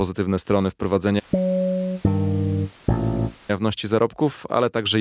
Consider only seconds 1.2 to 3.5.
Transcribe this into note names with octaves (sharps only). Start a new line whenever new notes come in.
F#3
G2 D#3
A1 A#2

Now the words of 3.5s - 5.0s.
jawności zarobków, ale także